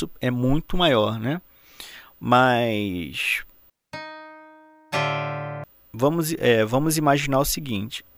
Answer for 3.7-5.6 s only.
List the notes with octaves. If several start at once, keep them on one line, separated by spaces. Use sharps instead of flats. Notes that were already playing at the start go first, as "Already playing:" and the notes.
D#4
A2 D3 F4 G4 E5 G5